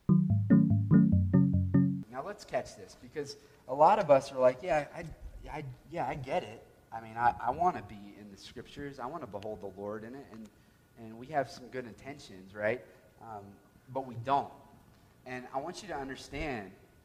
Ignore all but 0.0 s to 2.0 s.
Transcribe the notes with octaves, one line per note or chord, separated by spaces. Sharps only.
D#3 F#3
G#2
D#3 F#3 A3 C#4
G#2
D#3 F#3 A3 C#4
F#2
C#3 F#3 C#4
F#2
C#3 F#3 C#4